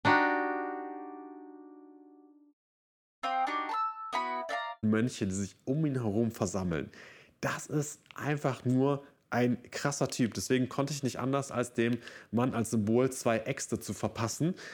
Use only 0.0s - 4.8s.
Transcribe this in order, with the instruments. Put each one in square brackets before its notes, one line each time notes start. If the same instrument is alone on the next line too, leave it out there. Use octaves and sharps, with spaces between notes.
[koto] D4 D#4 F#4 G4
[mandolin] C4 F5 G5 D#6
D4 D#4 F#4 G4
A5 B5 E6
B3 E4 F#4 B5
D5 E5 F5 A#5